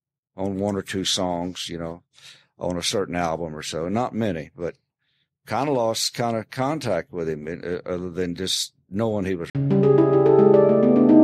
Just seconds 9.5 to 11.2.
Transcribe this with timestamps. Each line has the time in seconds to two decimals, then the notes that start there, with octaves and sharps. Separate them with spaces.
9.55 C#3
9.71 G3
9.83 G#4
9.98 E4
10.13 G4
10.26 A4
10.39 G#3
10.54 D5
10.69 A3
10.83 B3
10.96 D4
11.09 D#4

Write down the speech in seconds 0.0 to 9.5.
on one or two songs, you know, on a certain album or so. Not many, but kind of lost kind of contact with him uh, other than just knowing he was